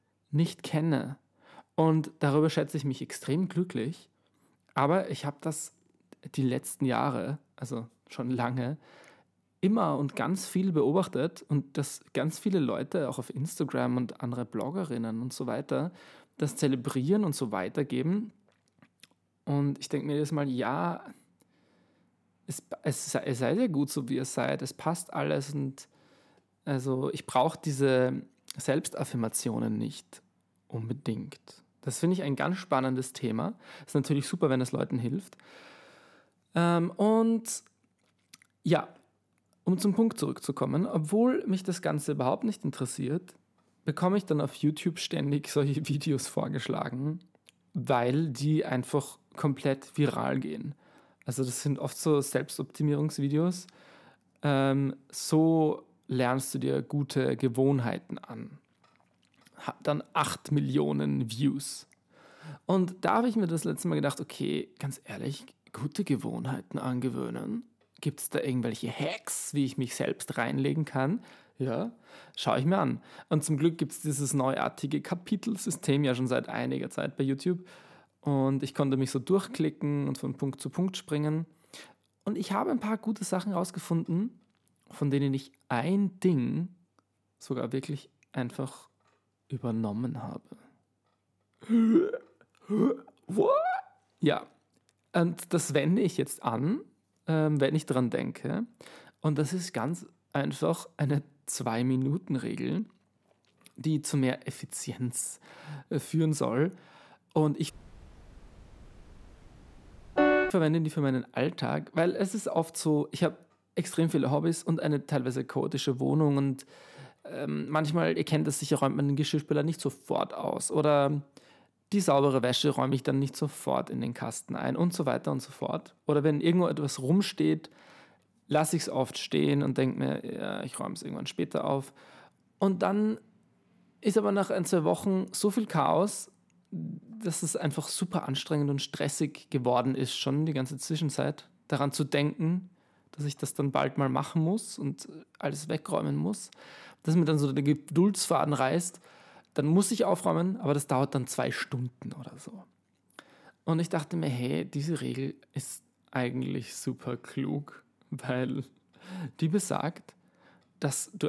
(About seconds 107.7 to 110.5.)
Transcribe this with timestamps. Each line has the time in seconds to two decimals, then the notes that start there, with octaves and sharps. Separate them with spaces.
110.18 D4 F#4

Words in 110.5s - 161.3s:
verwende die für meinen Alltag, weil es ist oft so, ich habe extrem viele Hobbys und eine teilweise chaotische Wohnung und ähm, manchmal, ihr kennt das sicher, räumt man den Geschirrspüler nicht sofort aus oder die saubere Wäsche räume ich dann nicht sofort in den Kasten ein und so weiter und so fort. Oder wenn irgendwo etwas rumsteht, lasse ich es oft stehen und denke mir, ja, ich räume es irgendwann später auf. Und dann ist aber nach ein, zwei Wochen so viel Chaos, dass es einfach super anstrengend und stressig geworden ist, schon die ganze Zwischenzeit, daran zu denken, dass ich das dann bald mal machen muss und alles wegräumen muss, dass mir dann so der Geduldsfaden reißt, dann muss ich aufräumen, aber das dauert dann zwei Stunden oder so. Und ich dachte mir, hey, diese Regel ist eigentlich super klug, weil die besagt, dass du